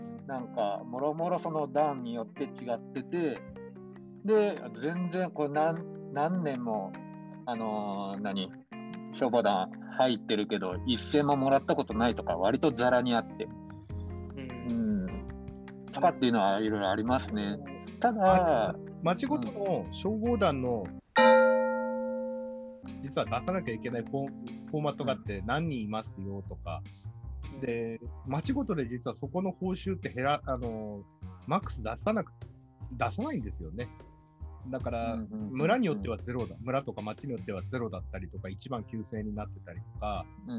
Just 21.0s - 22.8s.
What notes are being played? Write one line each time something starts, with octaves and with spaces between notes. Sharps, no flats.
A#3 C5 A5 F6 A#6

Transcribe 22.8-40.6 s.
実は出さなきゃいけないフォーフォーマットがあって何人いますよとか、で、町ごとで実はそこの報酬って減ら、あの、マックス出さなく、出さないんですよね。だから、村によってはゼロだ、村とか町によってはゼロだったりとか、1万9000円になってたりとか